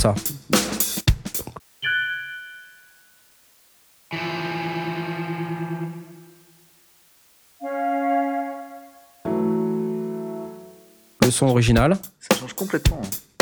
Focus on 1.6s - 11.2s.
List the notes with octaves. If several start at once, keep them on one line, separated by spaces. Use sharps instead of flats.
F#6 G#6 A6 D7 F#7 G7
E3 F3
C#4 F5
E3 F#3 A3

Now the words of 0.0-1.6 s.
ça. Donc,